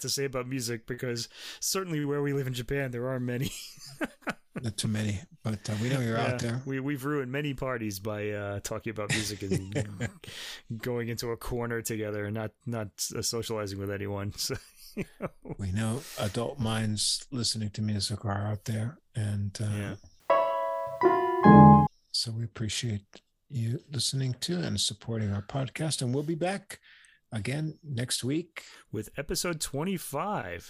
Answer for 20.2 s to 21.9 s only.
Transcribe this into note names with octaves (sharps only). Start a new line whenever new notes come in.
C#5 E5 B5
F4 F#4 B5
E2 D3 G#3 G#5 C6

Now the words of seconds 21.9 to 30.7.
so we appreciate you listening to and supporting our podcast. And we'll be back again next week with episode 25